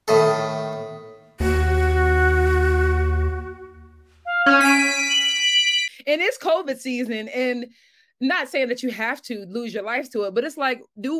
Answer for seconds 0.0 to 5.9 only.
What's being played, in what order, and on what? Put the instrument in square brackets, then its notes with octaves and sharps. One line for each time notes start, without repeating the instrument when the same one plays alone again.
[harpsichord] A2 D#3 A4
[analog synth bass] D#2 [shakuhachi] F#4
[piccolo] F5
[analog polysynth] C#4 [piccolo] G#6
[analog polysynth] B6 D7 [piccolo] D#7
[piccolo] F#7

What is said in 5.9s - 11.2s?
and it's COVID season, and not saying that you have to lose your life to it, but it's like, do